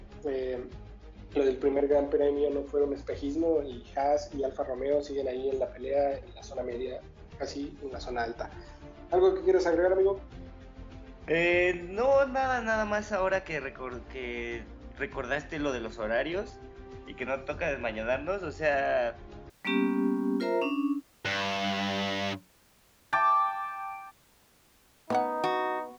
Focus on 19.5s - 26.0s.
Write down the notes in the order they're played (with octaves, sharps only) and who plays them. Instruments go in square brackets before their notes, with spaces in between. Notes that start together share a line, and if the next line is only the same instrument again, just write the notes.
[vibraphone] G3 A#3 B3 C#4 G4
F4 A#4 C5 E5 A#5
C#4 D4
[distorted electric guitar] G2
[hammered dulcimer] G5 A5 D6
[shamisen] D#3 C#4 F#5 [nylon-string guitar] B3 [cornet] D#4
[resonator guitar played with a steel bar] F#4